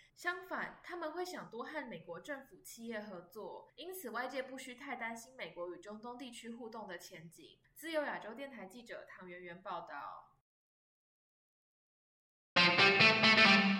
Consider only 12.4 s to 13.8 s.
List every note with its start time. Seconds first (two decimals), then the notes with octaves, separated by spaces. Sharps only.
12.57 F3
12.80 G3
13.01 A3
13.24 A3
13.38 A3
13.46 G3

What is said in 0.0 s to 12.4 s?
相反，他们会想多和美国政府企业合作，因此外界不需太担心美国与中东地区互动的前景。自由亚洲电台记者唐媛媛报道。